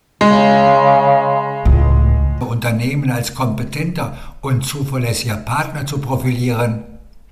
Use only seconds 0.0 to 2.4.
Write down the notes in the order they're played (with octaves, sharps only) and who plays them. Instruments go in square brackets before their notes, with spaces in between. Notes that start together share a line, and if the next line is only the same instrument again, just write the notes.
[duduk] C#3 [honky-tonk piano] G#3
[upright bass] C#2 A2